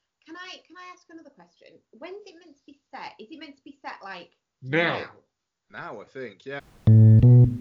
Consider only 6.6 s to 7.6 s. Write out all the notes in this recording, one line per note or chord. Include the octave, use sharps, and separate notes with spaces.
A2
B2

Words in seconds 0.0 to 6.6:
Can I can I ask another question? When's it meant to be set? Is it meant to be set like Now. Now I think, yeah.